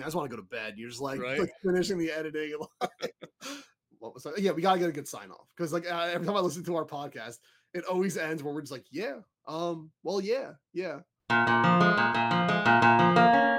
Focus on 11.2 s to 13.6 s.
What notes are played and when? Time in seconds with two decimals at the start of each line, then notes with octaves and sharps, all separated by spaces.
11.30 A#2
11.47 A#2
11.64 F3
11.81 G#3
11.97 A#2
12.14 A#2
12.31 F3
12.48 G#3
12.66 A#2
12.82 A#2
12.99 F3
13.16 A#3
13.33 C#4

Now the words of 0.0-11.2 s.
I just want to go to bed. You're just like, right? like finishing the editing. Like, what was that? Yeah, we gotta get a good sign off because like uh, every time I listen to our podcast, it always ends where we're just like, yeah, um, well, yeah, yeah.